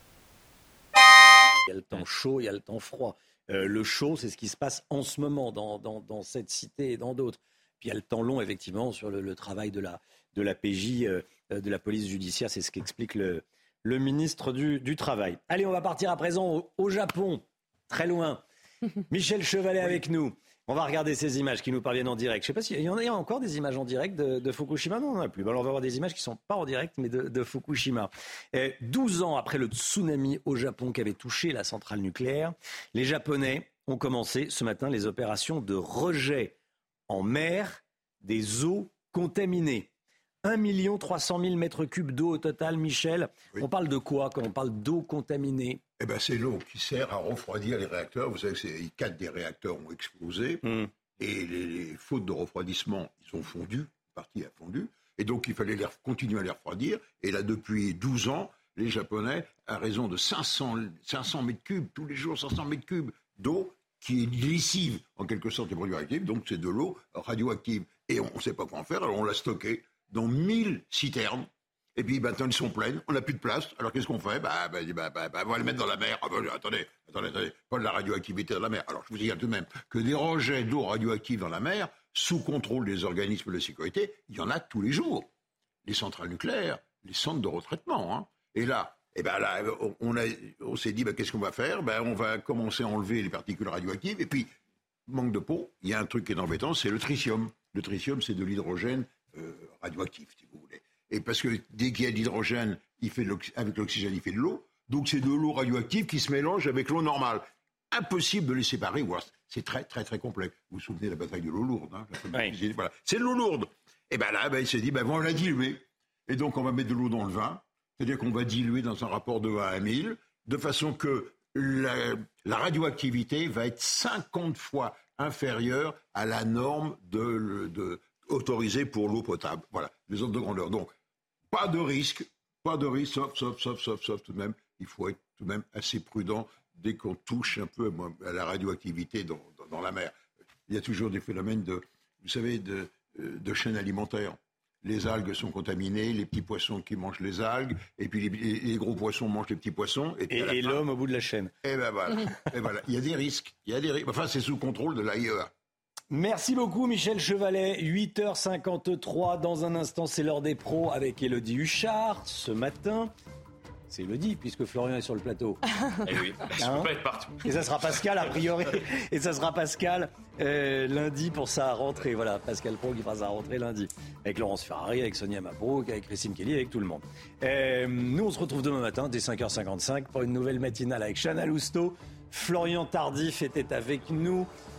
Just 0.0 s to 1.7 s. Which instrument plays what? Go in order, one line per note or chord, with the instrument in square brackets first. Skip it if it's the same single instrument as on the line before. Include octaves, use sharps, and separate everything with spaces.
[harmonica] D#5 G5 D#6 [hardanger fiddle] C6